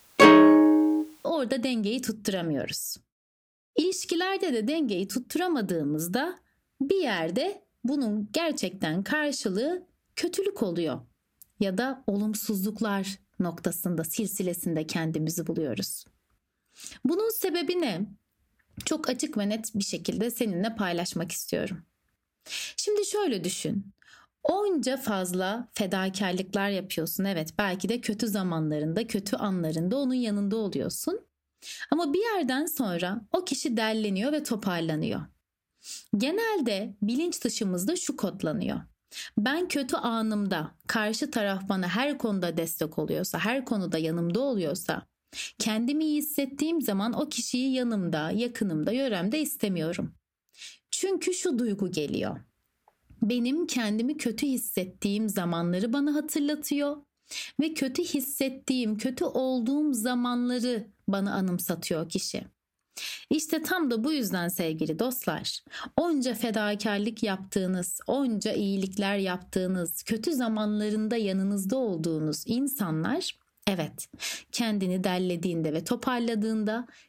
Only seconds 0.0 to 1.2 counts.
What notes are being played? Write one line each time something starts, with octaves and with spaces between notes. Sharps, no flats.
D#4 G#4 C#5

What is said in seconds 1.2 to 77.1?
orada dengeyi tutturamıyoruz. İlişkilerde de dengeyi tutturamadığımızda bir yerde bunun gerçekten karşılığı kötülük oluyor ya da olumsuzluklar noktasında silsilesinde kendimizi buluyoruz. Bunun sebebi ne? Çok açık ve net bir şekilde seninle paylaşmak istiyorum. Şimdi şöyle düşün. Onca fazla fedakarlıklar yapıyorsun. Evet belki de kötü zamanlarında, kötü anlarında onun yanında oluyorsun. Ama bir yerden sonra o kişi derleniyor ve toparlanıyor. Genelde bilinç dışımızda şu kodlanıyor. Ben kötü anımda karşı taraf bana her konuda destek oluyorsa, her konuda yanımda oluyorsa, kendimi iyi hissettiğim zaman o kişiyi yanımda, yakınımda, yöremde istemiyorum. Çünkü şu duygu geliyor. Benim kendimi kötü hissettiğim zamanları bana hatırlatıyor ve kötü hissettiğim, kötü olduğum zamanları bana anımsatıyor kişi. İşte tam da bu yüzden sevgili dostlar, onca fedakarlık yaptığınız, onca iyilikler yaptığınız, kötü zamanlarında yanınızda olduğunuz insanlar evet, kendini derlediğinde ve toparladığında